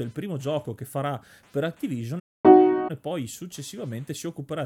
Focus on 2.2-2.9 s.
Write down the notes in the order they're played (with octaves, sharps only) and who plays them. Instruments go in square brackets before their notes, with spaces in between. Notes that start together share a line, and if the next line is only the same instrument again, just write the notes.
[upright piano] D#4 F#4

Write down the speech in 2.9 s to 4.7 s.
e poi successivamente si occuperà